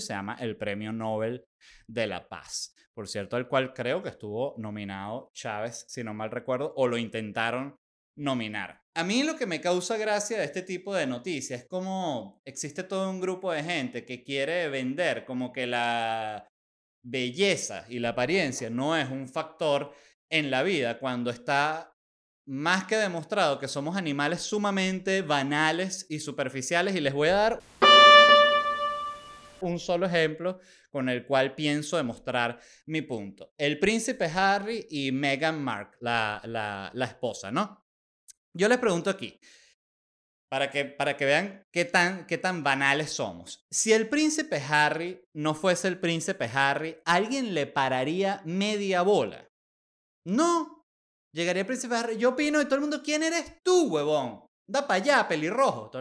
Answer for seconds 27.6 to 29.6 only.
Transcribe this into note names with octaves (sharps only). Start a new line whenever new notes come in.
D5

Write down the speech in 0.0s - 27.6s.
se llama el Premio Nobel de la Paz por cierto, al cual creo que estuvo nominado Chávez, si no mal recuerdo, o lo intentaron nominar. A mí lo que me causa gracia de este tipo de noticias es como existe todo un grupo de gente que quiere vender como que la belleza y la apariencia no es un factor en la vida cuando está más que demostrado que somos animales sumamente banales y superficiales y les voy a dar